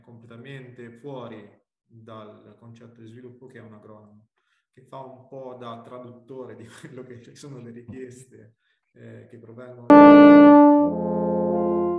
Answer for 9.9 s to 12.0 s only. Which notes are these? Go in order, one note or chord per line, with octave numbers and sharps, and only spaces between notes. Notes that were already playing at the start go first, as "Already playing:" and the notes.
Already playing: F2 D#3 G#3 D4
F2 F3 G#3
F4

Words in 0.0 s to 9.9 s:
completamente fuori dal concetto di sviluppo, che è un agronomo, che fa un po' da traduttore di quello che sono le richieste eh, che provengono